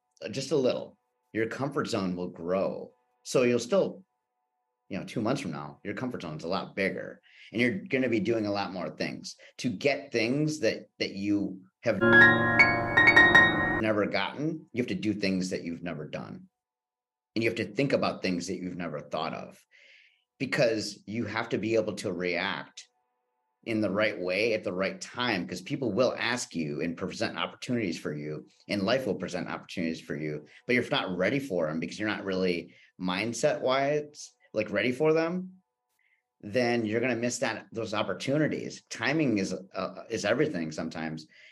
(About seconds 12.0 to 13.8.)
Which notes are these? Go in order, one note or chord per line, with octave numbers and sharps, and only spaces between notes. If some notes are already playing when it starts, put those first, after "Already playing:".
Already playing: A#2 C#4 F4 F6 G#6
G#6
A#6
C#7
A#6
C#7
A#6
A#6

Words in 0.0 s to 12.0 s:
uh, just a little, your comfort zone will grow. So you'll still, you know, two months from now, your comfort zone is a lot bigger and you're going to be doing a lot more things to get things that that you have